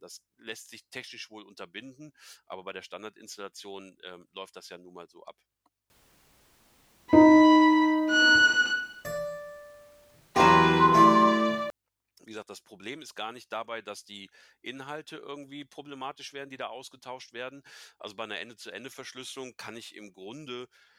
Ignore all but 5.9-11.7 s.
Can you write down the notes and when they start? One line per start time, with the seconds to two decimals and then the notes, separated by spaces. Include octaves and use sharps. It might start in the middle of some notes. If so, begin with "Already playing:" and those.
7.13 D#4 B5
8.11 F#6
9.05 D5
10.36 E2 E3 F#3 A#3 G4 B4 C6
10.94 A3 E4 D5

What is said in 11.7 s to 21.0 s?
Wie gesagt, das Problem ist gar nicht dabei, dass die Inhalte irgendwie problematisch werden, die da ausgetauscht werden. Also bei einer Ende-zu-Ende-Verschlüsselung kann ich im Grunde,